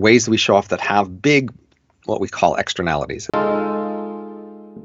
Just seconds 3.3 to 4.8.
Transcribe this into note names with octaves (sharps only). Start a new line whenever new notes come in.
G#3 D#4 F4 A4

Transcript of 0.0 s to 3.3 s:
ways that we show off that have big, what we call externalities